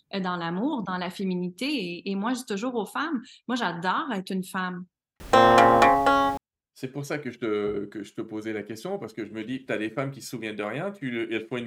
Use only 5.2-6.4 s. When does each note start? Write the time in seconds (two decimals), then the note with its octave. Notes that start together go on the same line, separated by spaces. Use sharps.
5.33 A#2 C4
5.58 C#3
5.82 C#3
6.06 C#4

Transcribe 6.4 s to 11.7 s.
C'est pour ça que je, te, que je te posais la question, parce que je me dis, tu as des femmes qui se souviennent de rien, tu, elles font une